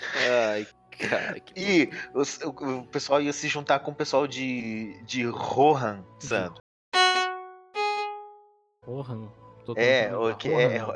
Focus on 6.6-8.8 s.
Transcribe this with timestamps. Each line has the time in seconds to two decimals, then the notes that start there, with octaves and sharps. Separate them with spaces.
6.94 F#4
7.75 G#4